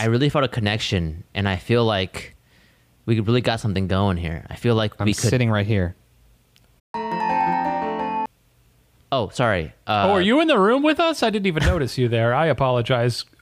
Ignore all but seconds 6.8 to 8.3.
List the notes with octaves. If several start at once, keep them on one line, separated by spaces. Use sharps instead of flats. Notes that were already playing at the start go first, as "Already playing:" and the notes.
A3 A#5
F3 A#5
A5
C4 G5
G5
F3
A#5
D4 A#5
A3
C4 A5